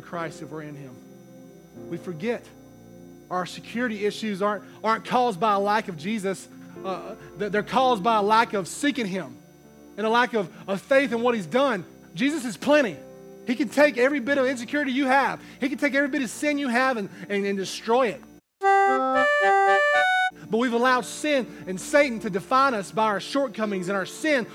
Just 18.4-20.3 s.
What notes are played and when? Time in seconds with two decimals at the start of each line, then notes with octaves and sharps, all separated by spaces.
18.63 G4
18.88 C4
19.15 D5
19.42 G4
19.67 D5
19.94 F#5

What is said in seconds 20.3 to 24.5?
But we've allowed sin and Satan to define us by our shortcomings and our sin.